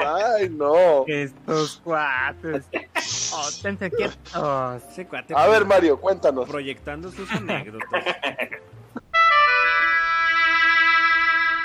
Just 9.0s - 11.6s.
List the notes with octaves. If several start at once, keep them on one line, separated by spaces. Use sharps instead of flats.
E5
D5
B4
E4
E4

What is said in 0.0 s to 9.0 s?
Ay, no. estos cuates, oh, tense quietos. Ese cuate A ver, Mario, cuéntanos. proyectando sus anécdotas.